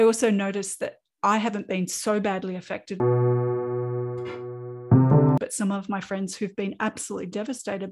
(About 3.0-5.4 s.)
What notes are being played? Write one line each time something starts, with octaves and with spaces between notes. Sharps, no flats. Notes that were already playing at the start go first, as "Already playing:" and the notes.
Already playing: B2
C3
D3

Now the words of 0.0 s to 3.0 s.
also noticed that I haven't been so badly affected,